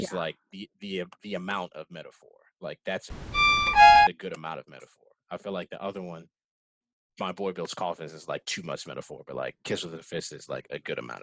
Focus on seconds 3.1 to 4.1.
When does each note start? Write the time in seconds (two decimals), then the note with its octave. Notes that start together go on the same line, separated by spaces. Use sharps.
3.35 D6
3.75 F5 G#5